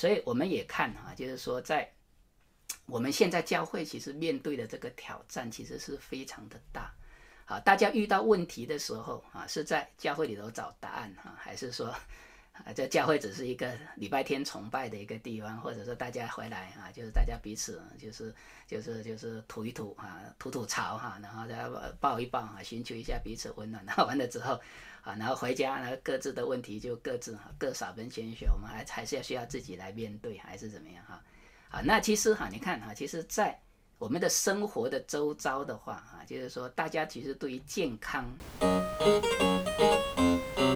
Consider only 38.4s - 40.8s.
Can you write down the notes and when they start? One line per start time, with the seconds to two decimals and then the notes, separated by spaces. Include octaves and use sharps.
38.61 F#2 D#5
39.00 D#3 G#3
39.23 A#4
39.31 C5
39.40 F#2 C#5
39.66 D#5
39.79 D#3 G#3
39.91 C#5
40.17 F2 C5
40.57 C3 F#3